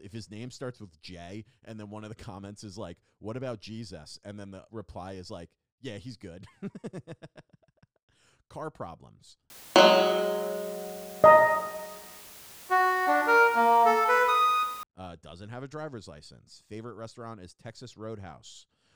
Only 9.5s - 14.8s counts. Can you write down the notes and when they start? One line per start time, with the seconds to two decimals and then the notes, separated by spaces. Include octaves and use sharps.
9.76 F#3 G#3
11.24 D#5 A#5
12.70 F#4
13.08 D4
13.27 A#4
13.56 A#3
13.85 A4
14.09 B4
14.28 D#6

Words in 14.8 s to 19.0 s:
Uh, doesn't have a driver's license. Favorite restaurant is Texas Roadhouse.